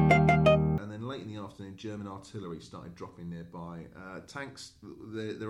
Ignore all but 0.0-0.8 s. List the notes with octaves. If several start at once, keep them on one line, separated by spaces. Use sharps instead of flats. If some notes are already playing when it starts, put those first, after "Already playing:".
Already playing: D#2 D#3 G3
F5
F5
D#5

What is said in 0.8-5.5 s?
and then late in the afternoon, German artillery started dropping nearby. Uh, tanks, they're, they're,